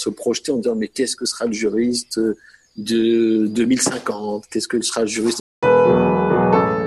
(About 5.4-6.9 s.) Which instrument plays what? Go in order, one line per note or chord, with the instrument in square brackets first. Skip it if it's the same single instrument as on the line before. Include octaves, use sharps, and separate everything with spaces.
[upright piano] E1 B4
E2 B2 F#3
E1
E2 B2 F#3
A1 A4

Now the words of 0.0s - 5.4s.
se projeter en disant mais qu'est-ce que sera le juriste de 2050 Qu'est-ce que sera le juriste